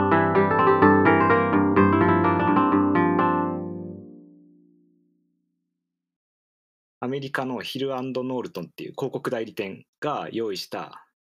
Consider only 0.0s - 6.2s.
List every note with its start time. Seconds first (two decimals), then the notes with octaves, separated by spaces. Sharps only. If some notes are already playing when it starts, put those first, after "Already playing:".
Already playing: G2 C4 D4
0.11 E3 E4
0.35 G3 G4
0.51 A4
0.59 C4
0.67 G4
0.82 G2 A4
1.05 E3 A#4
1.20 C5
1.30 A#3 A#4
1.53 G2
1.76 G2 C5
1.92 E4
2.01 F3
2.08 E4
2.24 A#3 D4
2.39 D4
2.47 G2
2.56 C4
2.72 G2
2.95 F3
3.19 C4 D4